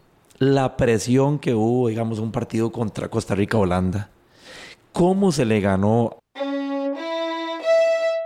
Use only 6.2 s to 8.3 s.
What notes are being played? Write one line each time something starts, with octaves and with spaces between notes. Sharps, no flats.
C#4
E4
E5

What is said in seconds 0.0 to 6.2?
la presión que hubo, digamos, un partido contra Costa Rica-Holanda, cómo se le ganó